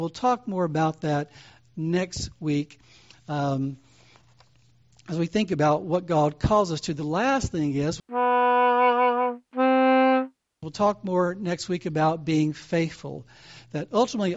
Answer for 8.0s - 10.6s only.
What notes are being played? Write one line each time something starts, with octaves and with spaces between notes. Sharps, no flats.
B3
C4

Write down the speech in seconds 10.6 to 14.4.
we'll talk more next week about being faithful. That ultimately